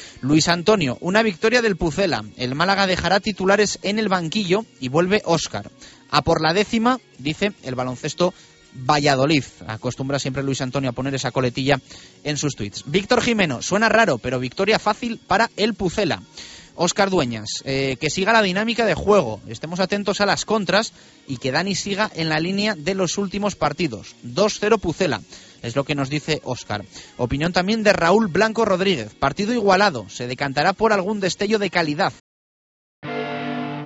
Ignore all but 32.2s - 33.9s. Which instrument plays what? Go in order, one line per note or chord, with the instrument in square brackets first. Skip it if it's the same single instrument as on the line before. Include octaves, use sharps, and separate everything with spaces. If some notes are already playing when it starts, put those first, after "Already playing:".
[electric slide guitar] D3 F5 [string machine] B3 D4 A4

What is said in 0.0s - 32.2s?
Luis Antonio, una victoria del Pucela, el Málaga dejará titulares en el banquillo y vuelve Óscar. A por la décima, dice el baloncesto Valladolid. Acostumbra siempre Luis Antonio a poner esa coletilla en sus tweets. Víctor Jimeno, suena raro, pero victoria fácil para el Pucela. Oscar Dueñas, eh, que siga la dinámica de juego, estemos atentos a las contras y que Dani siga en la línea de los últimos partidos. 2-0 Pucela, es lo que nos dice Oscar. Opinión también de Raúl Blanco Rodríguez, partido igualado, se decantará por algún destello de calidad,